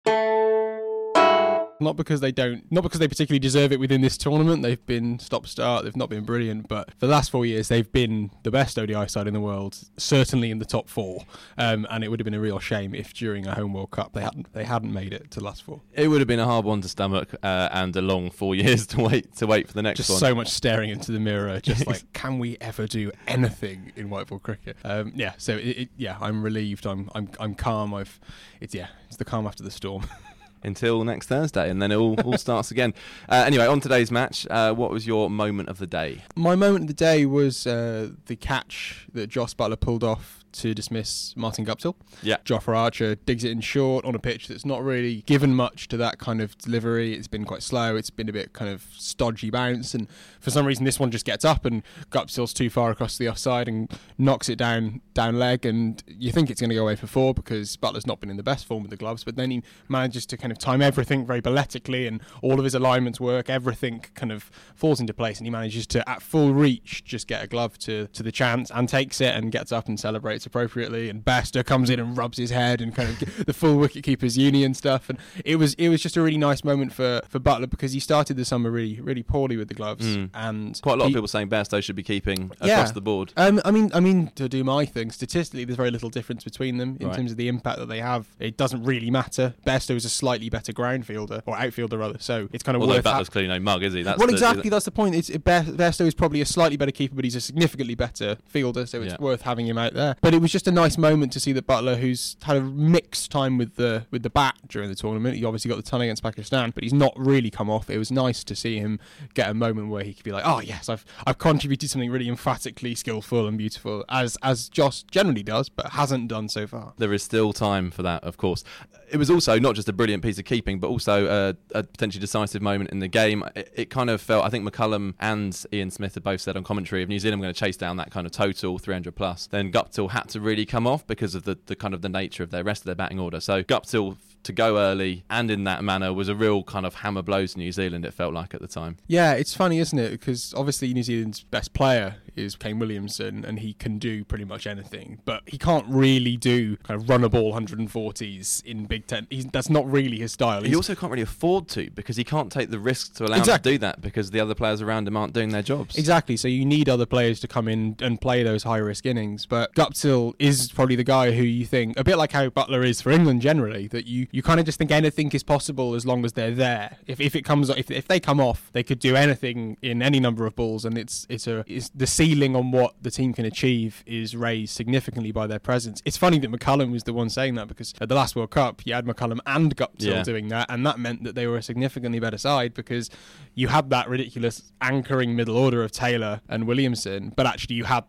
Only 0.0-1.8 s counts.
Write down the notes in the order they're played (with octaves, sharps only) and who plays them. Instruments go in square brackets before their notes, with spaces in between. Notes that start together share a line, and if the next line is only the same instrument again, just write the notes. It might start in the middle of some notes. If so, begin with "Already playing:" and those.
[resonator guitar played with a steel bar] A3 [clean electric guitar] A4
[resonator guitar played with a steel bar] G2 G#3 F#4 [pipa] E4